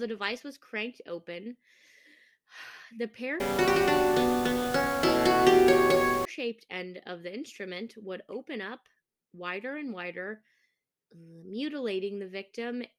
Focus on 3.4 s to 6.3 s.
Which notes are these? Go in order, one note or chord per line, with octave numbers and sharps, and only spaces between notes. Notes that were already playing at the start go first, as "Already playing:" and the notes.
Already playing: C#3 G3 B3
F#4
G4
F#4
D4
B3
B3
C#4
B2 A3 E4
F#4
G4
C#5
C#5